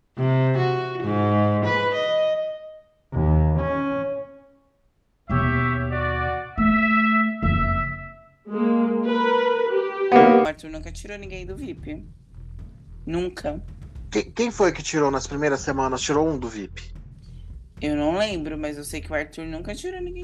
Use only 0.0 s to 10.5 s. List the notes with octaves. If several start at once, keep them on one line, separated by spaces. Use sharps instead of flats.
C3
F#4
G#2
B4
D#5
D#2
C#4
D#2 B2 G4 C#5 E5
F#4 D5
A3 E5
F#1 F2 E5
G#3 A#3
A#4 B4
G4
A#3 B3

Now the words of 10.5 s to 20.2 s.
Arthur nunca tirou ninguém do VIP. Nunca. Quem, quem foi que tirou nas primeiras semanas? Tirou um do VIP. Eu não lembro, mas eu sei que o Arthur nunca tirou ninguém